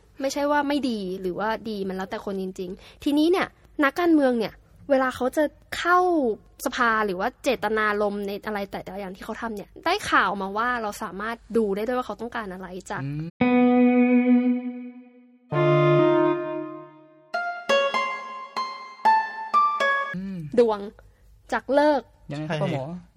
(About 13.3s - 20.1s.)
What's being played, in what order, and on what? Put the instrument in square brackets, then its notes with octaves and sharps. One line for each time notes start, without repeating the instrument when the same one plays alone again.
[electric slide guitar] B3
[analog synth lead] D3 [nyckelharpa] F4 D#5
[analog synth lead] D#4
[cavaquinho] F5
C#5
C6
C6
A5
D6
C#5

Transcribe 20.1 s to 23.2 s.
มดวงจากเลิกษ์ยังไงครับพ่อหมอ